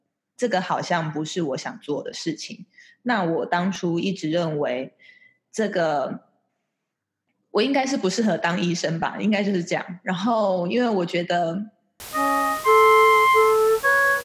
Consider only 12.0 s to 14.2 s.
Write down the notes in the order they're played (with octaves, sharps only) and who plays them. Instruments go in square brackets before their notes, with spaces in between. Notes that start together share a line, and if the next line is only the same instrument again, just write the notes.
[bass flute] C#4 [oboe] D#5
[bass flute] A4 [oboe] C6
[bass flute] A4
[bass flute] B4 [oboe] C#5